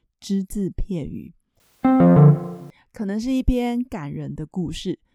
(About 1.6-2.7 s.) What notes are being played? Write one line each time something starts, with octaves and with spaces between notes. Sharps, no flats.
C4
F3
D3